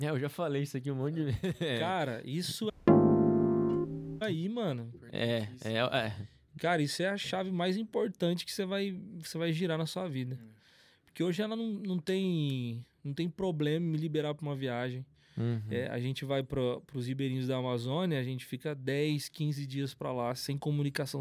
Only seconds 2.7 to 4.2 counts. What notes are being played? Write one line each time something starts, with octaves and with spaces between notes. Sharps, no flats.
G#2 D#3 A3 A#3 C#4 F4 G4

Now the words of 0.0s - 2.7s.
É, eu já falei isso aqui um monte de vezes. É, Cara, isso